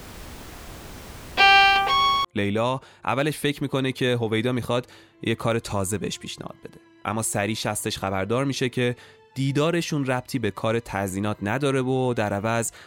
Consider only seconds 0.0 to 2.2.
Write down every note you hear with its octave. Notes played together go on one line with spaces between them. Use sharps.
G4
C#6